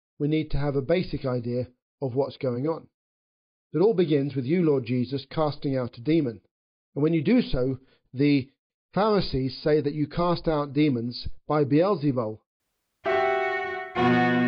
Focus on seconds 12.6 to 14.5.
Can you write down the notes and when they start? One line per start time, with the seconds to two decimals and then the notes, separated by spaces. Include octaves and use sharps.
13.06 F#4 G4 E5
13.96 B2 F3 B3 F#4